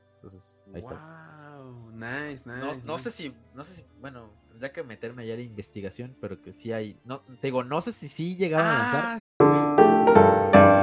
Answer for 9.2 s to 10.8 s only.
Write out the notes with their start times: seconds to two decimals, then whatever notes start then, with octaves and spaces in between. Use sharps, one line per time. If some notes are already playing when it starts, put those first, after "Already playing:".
9.40 D3
9.78 A3 G4
10.07 A#4
10.15 G2 A4
10.53 G2 D5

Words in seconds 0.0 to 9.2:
Entonces, ahí está. Wow, nice, nice. No, no nice. sé si, no sé si, bueno, tendría que meterme allá en investigación, pero que sí hay, no, te digo, no sé si sí llegaron a Ah, lanzar.